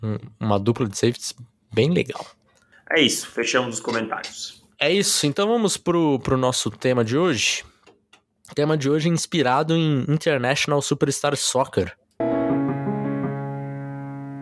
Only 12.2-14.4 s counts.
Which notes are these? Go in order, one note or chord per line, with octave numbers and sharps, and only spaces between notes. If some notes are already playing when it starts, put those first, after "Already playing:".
Already playing: B2 A#3 C#4 E4
C#4
C#3
C#3
G#3
C#4
C#3